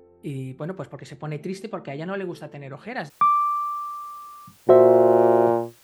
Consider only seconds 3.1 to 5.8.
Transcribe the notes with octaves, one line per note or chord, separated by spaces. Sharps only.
D6
A#2 F#4 C5 E5